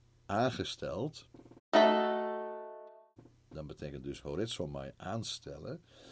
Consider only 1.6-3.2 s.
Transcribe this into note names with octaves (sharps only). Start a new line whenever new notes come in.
A3 D#4 F#4 A4 E5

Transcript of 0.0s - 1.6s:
aangesteld,